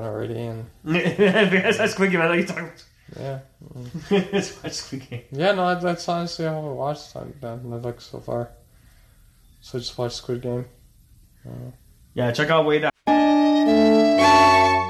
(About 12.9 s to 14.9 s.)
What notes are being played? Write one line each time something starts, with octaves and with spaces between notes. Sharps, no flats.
D4 D#5 G#5
A3 E5
F#2 A5 C#6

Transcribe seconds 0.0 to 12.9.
already. And because that's Squid Game. I know you're talking. yeah, it's watch Squid Game. yeah. No, that- that's honestly all I watched on Netflix so far. So just watch Squid Game. Yeah, check out Wade the